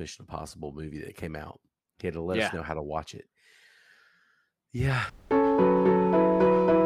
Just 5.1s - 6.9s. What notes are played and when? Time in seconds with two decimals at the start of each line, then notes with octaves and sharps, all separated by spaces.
5.31 C#4 A4
5.58 F#3 B4
5.85 F#3 A4
6.13 E4 B4
6.40 F#3 B4
6.68 E4 B4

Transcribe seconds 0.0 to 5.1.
Mission Impossible movie that came out. He had to let us know how to watch it. Yeah,